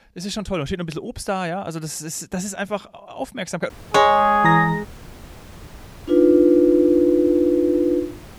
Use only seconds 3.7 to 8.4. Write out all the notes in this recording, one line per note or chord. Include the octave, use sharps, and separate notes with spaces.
G#3 G#4 C#5
E3 A#5 A#6
D4 D#4 F4 B4